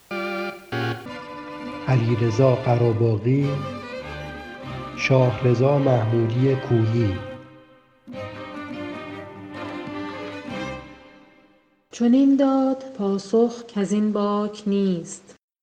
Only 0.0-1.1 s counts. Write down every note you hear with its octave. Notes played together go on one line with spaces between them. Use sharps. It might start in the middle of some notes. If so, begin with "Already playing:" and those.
G3 F4 D5
A#2 C#4 F4 G4 G#4 F#5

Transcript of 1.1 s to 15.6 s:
علیرضا قراباغی شاهرضا محمودی کوهی. چنین داد پاسخ کزین باک نیست.